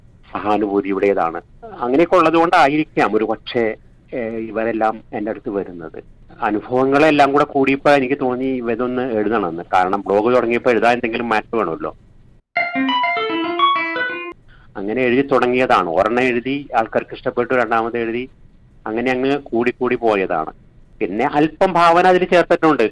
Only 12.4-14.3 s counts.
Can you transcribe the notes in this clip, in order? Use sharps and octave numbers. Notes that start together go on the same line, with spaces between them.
F5
C4
B5
F5
A4
E4
F4
C#6
E4
B4
F4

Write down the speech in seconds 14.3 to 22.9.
അങ്ങനെ എഴുതി തുടങ്ങിയതാണ്. ഒരെണ്ണം എഴുതി ആൾക്കാർക്ക് ഇഷ്ടപ്പെട്ടു രണ്ടാമത് എഴുതി അങ്ങനെ അങ്ങ് കൂടി കൂടി പോയതാണ്. പിന്നെ അല്പം ഭാവന അതിൽ ചേർത്തിട്ടുണ്ട്.